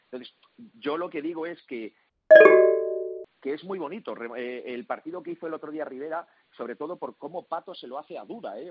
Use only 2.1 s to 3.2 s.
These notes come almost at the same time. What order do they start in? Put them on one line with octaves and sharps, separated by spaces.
D#5 D5 A4 G4 F#4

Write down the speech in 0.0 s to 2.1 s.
Entonces, yo lo que digo es que,